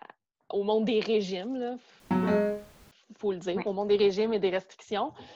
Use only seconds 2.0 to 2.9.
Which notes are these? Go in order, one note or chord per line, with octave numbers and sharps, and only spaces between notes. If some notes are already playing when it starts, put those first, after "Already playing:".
F#3
A3
G#3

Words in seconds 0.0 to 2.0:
au monde des régimes, là,